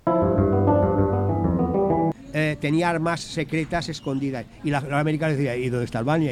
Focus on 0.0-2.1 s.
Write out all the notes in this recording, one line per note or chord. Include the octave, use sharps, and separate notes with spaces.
F3 E4
G2
G2
B3
F3 D4
G2
G2
B3
E3
F2
B3
G3
E3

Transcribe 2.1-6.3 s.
eh, tenía armas secretas escondidas y la, los americanos decían ¿y dónde está Albania?